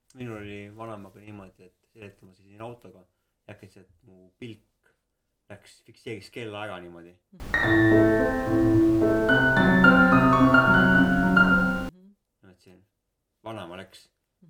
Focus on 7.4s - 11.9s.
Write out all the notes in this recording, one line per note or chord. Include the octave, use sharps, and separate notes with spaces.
A#6
A2 A6
A3
C4
A2
A2
A3
C3 F#6
F#3 A6
C4 F6
C3 D#6
C#6
C3
F6
F#3
F#6
C#3 F#6
F#3
F6
C4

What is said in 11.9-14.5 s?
-hmm. ja mõtlesin, vanaema läks mm.